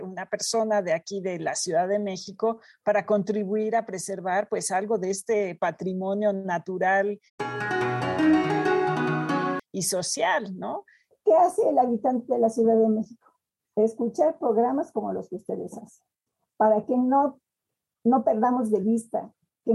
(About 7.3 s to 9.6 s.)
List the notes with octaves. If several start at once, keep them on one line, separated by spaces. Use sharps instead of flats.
B2 G#4
G#3
F#4
B2
F#2 C#4
F#2 D#4
F#4
D#3
G#4
G#3 F#4
D#3
B3
D#3
F#3 C#4